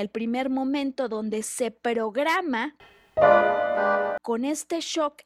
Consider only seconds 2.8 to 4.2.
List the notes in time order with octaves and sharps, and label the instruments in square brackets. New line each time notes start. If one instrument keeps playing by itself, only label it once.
[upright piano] D#5
[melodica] G#3 D4 F4 B4 [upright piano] D5 F5
[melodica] G#3 D4 G4 B4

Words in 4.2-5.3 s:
con este shock